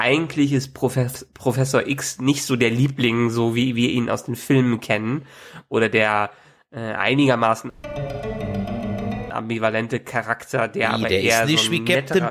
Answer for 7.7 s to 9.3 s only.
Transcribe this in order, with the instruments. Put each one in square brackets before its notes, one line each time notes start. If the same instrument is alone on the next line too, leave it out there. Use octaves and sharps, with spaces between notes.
[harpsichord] D4
C#3
F5
A3
G2
F5
A#2
G#2
A#3
B3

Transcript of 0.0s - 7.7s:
eigentlich ist Profes Professor X nicht so der Liebling, so wie wir ihn aus den Filmen kennen. Oder der äh, einigermaßen